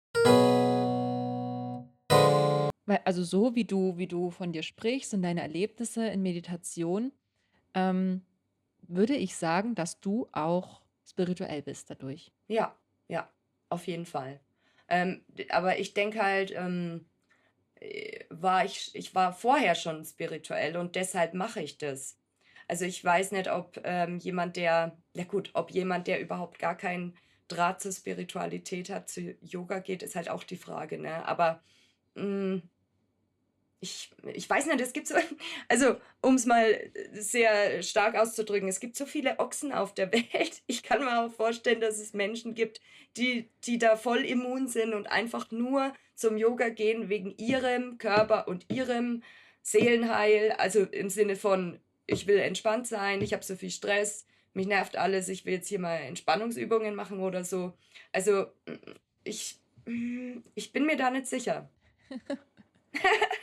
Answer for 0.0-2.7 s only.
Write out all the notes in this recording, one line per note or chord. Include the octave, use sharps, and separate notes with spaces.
A#4
B2 F#3 G#4 B4
D3 F3 G#3 B4 D#5